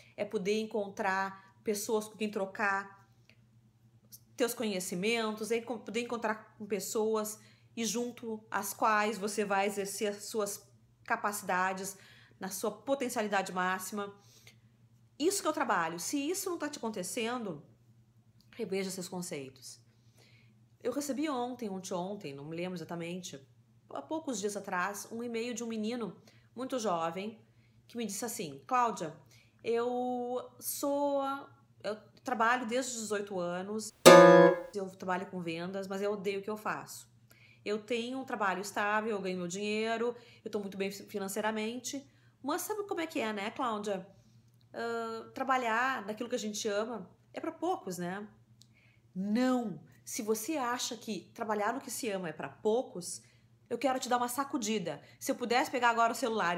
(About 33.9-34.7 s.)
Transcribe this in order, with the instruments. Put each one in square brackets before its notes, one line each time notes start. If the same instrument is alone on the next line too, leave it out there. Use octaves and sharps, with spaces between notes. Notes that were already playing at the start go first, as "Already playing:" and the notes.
[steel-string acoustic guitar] E3 F3 C#5